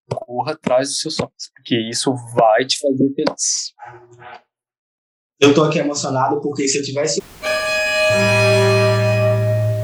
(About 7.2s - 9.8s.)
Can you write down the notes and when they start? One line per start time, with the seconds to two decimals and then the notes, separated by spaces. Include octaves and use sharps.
7.43 D5 D#5 G#5
8.10 A2 G3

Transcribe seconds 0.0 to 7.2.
corra atrás dos seus sonhos, porque isso vai te fazer feliz. Eu tô aqui emocionado porque se eu tivesse